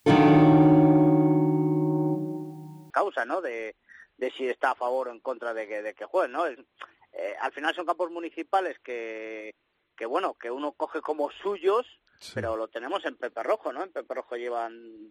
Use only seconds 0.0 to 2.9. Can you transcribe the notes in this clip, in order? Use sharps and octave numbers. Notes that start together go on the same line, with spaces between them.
D#3 F#3 D4 D#4 F4 A4